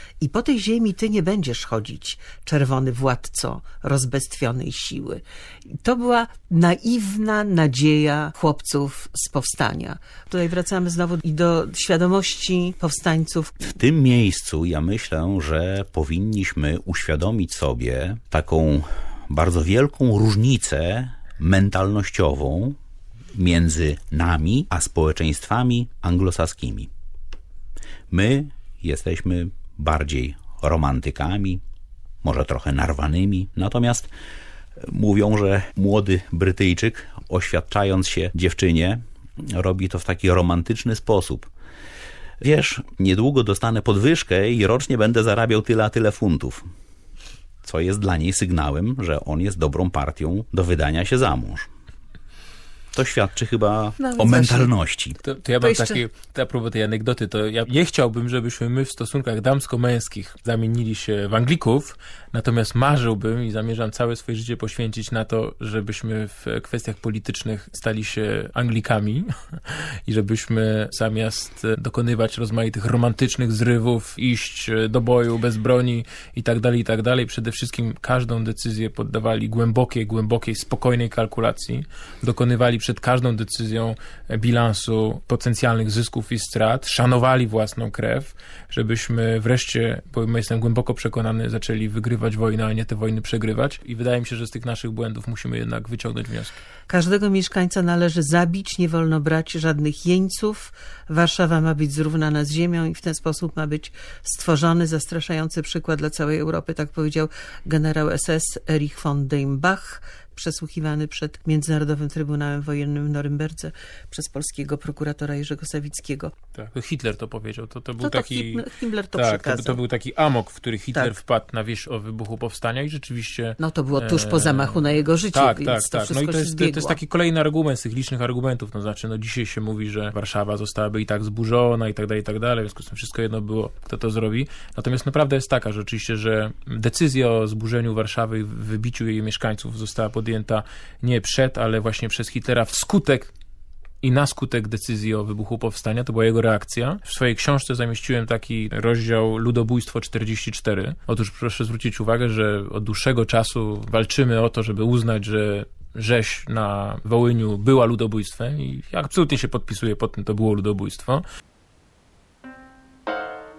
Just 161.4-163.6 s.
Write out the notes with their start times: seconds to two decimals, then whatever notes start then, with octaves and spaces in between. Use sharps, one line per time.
162.44 C4
163.07 D#4 A4 C5 C#5 F5 F#5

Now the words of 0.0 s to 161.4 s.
I po tej ziemi ty nie będziesz chodzić, czerwony władco rozbestwionej siły. To była naiwna nadzieja chłopców z powstania. Tutaj wracamy znowu i do świadomości powstańców. W tym miejscu ja myślę, że powinniśmy uświadomić sobie taką bardzo wielką różnicę mentalnościową między nami a społeczeństwami anglosaskimi. My jesteśmy bardziej romantykami, może trochę narwanymi, natomiast mówią, że młody Brytyjczyk, oświadczając się dziewczynie, robi to w taki romantyczny sposób. Wiesz, niedługo dostanę podwyżkę i rocznie będę zarabiał tyle a tyle funtów. Co jest dla niej sygnałem, że on jest dobrą partią do wydania się za mąż. To świadczy chyba Nawet o mentalności. To, to ja To mam jeszcze- takie, a propos tej anegdoty, to ja nie chciałbym, żebyśmy my w stosunkach damsko-męskich zamienili się w Anglików, natomiast marzyłbym i zamierzam całe swoje życie poświęcić na to, żebyśmy w kwestiach politycznych stali się Anglikami i żebyśmy zamiast dokonywać rozmaitych romantycznych zrywów, iść do boju bez broni i tak dalej, i tak dalej, przede wszystkim każdą decyzję poddawali głębokiej, głębokiej, spokojnej kalkulacji, dokonywali przed każdą decyzją e, bilansu potencjalnych zysków i strat, szanowali własną krew, żebyśmy wreszcie, bo jestem głęboko przekonany, zaczęli wygrywać wojnę, a nie te wojny przegrywać i wydaje mi się, że z tych naszych błędów musimy jednak wyciągnąć wnioski. Każdego mieszkańca należy zabić, nie wolno brać żadnych jeńców. Warszawa ma być zrównana z ziemią i w ten sposób ma być stworzony zastraszający przykład dla całej Europy, tak powiedział generał SS Erich von Deimbach, przesłuchiwany przed Międzynarodowym Trybunałem Wojennym w Norymberdze przez polskiego prokuratora Jerzego Sawickiego. Tak, to Hitler to powiedział. To, to był To, to taki... Him- Himmler to tak, to, przekazał. to był taki amok, w który Hitler Tak. wpadł na wierzch o wybuchu powstania i rzeczywiście... No to było tuż po e, zamachu na jego życie, Tak, więc tak, to tak. No i to jest, to, to jest taki kolejny argument z tych licznych argumentów. No znaczy, no dzisiaj się mówi, że Warszawa zostałaby i tak zburzona i tak dalej, i tak dalej. W związku z tym wszystko jedno było, kto to zrobi. Natomiast no, prawda jest taka, że oczywiście, że decyzja o zburzeniu Warszawy i wybiciu jej mieszkańców została podjęta nie przed, ale właśnie przez Hitlera wskutek i na skutek decyzji o wybuchu powstania, to była jego reakcja. W swojej książce zamieściłem taki rozdział Ludobójstwo 44. Otóż proszę zwrócić uwagę, że od dłuższego czasu walczymy o to, żeby uznać, że rzeź na Wołyniu była ludobójstwem i absolutnie się podpisuję pod tym, to było ludobójstwo.